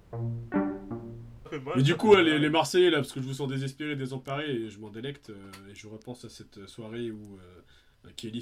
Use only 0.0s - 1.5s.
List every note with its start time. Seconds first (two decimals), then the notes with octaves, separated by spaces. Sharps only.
0.13 A#2
0.52 G3 D4 F#4
0.91 A#2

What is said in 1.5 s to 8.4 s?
fait mal. Mais du coup, ouais, les, Marseillais, là, parce que je vous sens désespéré, désemparé, et je m'en délecte, euh, et je repense à cette soirée où euh, Kelly